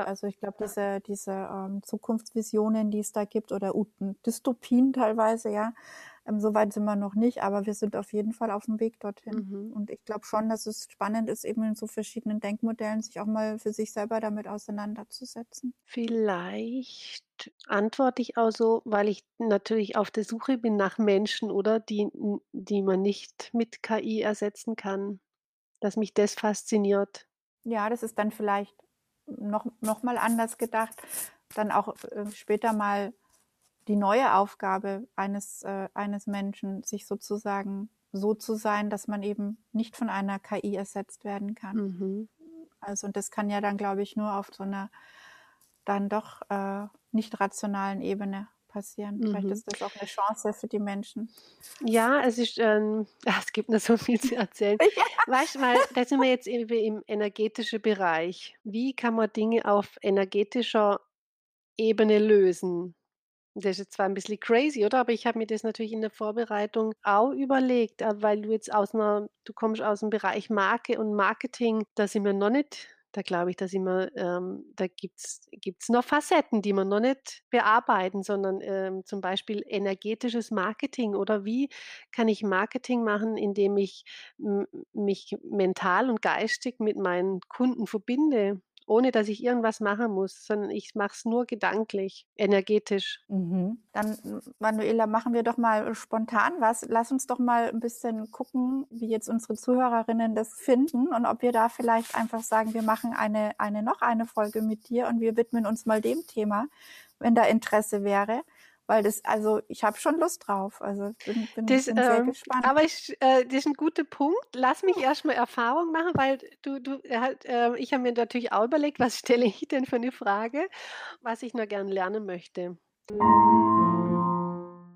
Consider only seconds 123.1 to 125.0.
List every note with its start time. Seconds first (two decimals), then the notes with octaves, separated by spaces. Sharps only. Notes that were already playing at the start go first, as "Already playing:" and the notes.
Already playing: G#3
123.20 A2 A#5 C6
123.48 A2
123.77 F3
124.05 F3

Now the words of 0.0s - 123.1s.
also ich glaube, diese, diese ähm, Zukunftsvisionen, die es da gibt, oder Dystopien teilweise, ja, ähm, Soweit sind wir noch nicht, aber wir sind auf jeden Fall auf dem Weg dorthin. Mhm. Und ich glaube schon, dass es spannend ist, eben in so verschiedenen Denkmodellen sich auch mal für sich selber damit auseinanderzusetzen. Vielleicht antworte ich auch so, weil ich natürlich auf der Suche bin nach Menschen, oder die, die man nicht mit KI ersetzen kann. Dass mich das fasziniert. Ja, das ist dann vielleicht noch, noch mal anders gedacht. Dann auch äh, später mal die neue Aufgabe eines, äh, eines Menschen, sich sozusagen so zu sein, dass man eben nicht von einer KI ersetzt werden kann. Mhm. Also, und das kann ja dann, glaube ich, nur auf so einer dann doch äh, nicht rationalen Ebene passieren. Mhm. Vielleicht ist das auch eine Chance für die Menschen. Ja, es ist, ähm, es gibt noch so viel zu erzählen. ja. Weißt du mal, da sind wir jetzt im energetischen Bereich. Wie kann man Dinge auf energetischer Ebene lösen? Das ist jetzt zwar ein bisschen crazy, oder? Aber ich habe mir das natürlich in der Vorbereitung auch überlegt, äh, weil du jetzt aus einer, du kommst aus dem Bereich Marke und Marketing, da sind wir noch nicht, da glaube ich, da sind wir, ähm, da gibt's gibt's noch Facetten, die wir noch nicht bearbeiten, sondern ähm, zum Beispiel energetisches Marketing oder wie kann ich Marketing machen, indem ich mich mental und geistig mit meinen Kunden verbinde ohne dass ich irgendwas machen muss, sondern ich mache es nur gedanklich, energetisch. Mhm. Dann, Manuela, machen wir doch mal spontan was. Lass uns doch mal ein bisschen gucken, wie jetzt unsere Zuhörerinnen das finden und ob wir da vielleicht einfach sagen, wir machen eine, eine noch eine Folge mit dir und wir widmen uns mal dem Thema, wenn da Interesse wäre weil das, also ich habe schon Lust drauf. Also bin, bin, das, bin sehr ähm, gespannt. Aber ich, äh, das ist ein guter Punkt. Lass mich erstmal Erfahrung machen, weil du, du halt, äh, ich habe mir natürlich auch überlegt, was stelle ich denn für eine Frage, was ich noch gern lernen möchte.